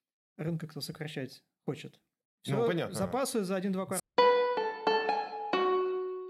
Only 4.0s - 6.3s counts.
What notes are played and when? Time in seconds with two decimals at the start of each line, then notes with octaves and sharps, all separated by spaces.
4.18 B4
4.57 A4
4.87 A4
5.09 G#5
5.53 F#4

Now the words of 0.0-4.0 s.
рынка кто сокращать хочет. Все, ну, понятно. Запасы за 1-2 квартала.